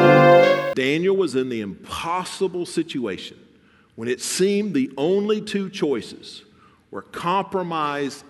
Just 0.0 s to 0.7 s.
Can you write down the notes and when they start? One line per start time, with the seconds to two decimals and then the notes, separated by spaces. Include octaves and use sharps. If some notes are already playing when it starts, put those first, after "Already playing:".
Already playing: D3 G3 B3 D4 F4 C5
0.43 C#5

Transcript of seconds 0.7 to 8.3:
Daniel was in the impossible situation, when it seemed the only two choices were compromise